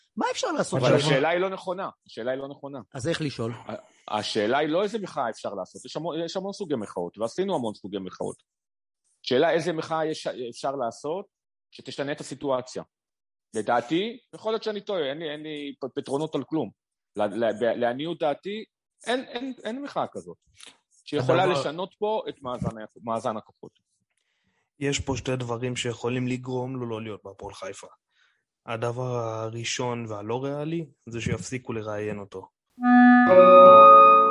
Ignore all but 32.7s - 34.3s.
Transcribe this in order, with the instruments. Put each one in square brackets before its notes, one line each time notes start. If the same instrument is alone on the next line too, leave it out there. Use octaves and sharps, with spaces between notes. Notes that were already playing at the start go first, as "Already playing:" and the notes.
[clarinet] B3
[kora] F#3 C#4 F4
[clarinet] D#6
[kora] A3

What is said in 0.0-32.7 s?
מה אפשר לעשות? אבל? השאלה היא לא נכונה, השאלה היא לא נכונה. אז איך לשאול? השאלה היא לא איזה מחאה אפשר לעשות, יש המון, יש המון סוגי מחאות, ועשינו המון סוגי מחאות. שאלה איזה מחאה יש, אפשר לעשות שתשנה את הסיטואציה. לדעתי, יכול להיות שאני טועה, אין לי, אין לי פתרונות על כלום. לעניות דעתי, אין, אין, אין מחאה כזאת, שיכולה לשנות פה את מאזן, מאזן הכוחות. יש פה שתי דברים שיכולים לגרום לו לא להיות בהפועל חיפה. הדבר הראשון והלא ריאלי, זה שיפסיקו לראיין אותו.